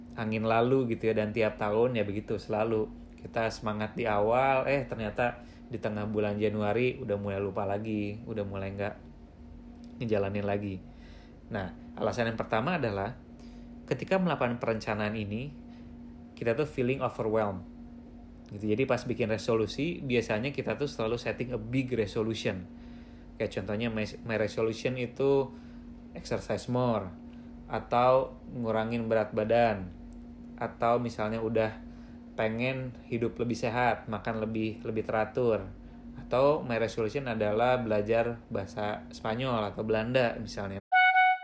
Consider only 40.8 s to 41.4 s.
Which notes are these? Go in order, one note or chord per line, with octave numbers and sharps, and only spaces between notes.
F#5
F#5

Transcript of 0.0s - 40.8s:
angin lalu gitu ya dan tiap tahun ya begitu selalu kita semangat di awal eh ternyata di tengah bulan Januari udah mulai lupa lagi, udah mulai nggak ngejalanin lagi. Nah, alasan yang pertama adalah ketika melakukan perencanaan ini, kita tuh feeling overwhelmed. Gitu. Jadi pas bikin resolusi, biasanya kita tuh selalu setting a big resolution. Kayak contohnya my, my resolution itu exercise more, atau ngurangin berat badan, atau misalnya udah pengen hidup lebih sehat, makan lebih lebih teratur, atau my resolution adalah belajar bahasa Spanyol atau Belanda misalnya.